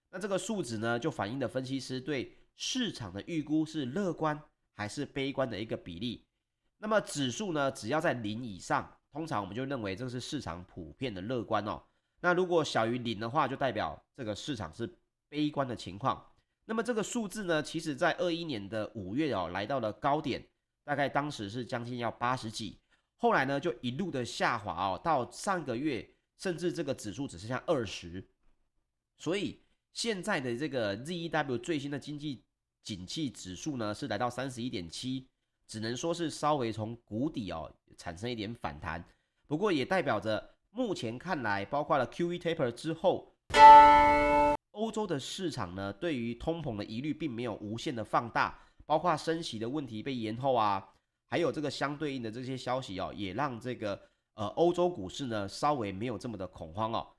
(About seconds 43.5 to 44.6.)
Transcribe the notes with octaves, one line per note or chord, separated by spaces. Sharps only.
D4 A4 B5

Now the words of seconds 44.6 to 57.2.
欧洲的市场呢，对于通膨的疑虑并没有无限的放大，包括升息的问题被延后啊，还有这个相对应的这些消息哦，也让这个呃欧洲股市呢稍微没有这么的恐慌哦。